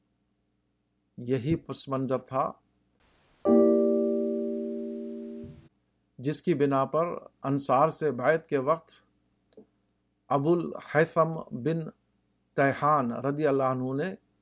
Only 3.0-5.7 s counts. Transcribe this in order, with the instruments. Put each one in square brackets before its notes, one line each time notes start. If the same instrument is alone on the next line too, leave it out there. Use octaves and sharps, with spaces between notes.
[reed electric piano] A#3 E4 G4 D5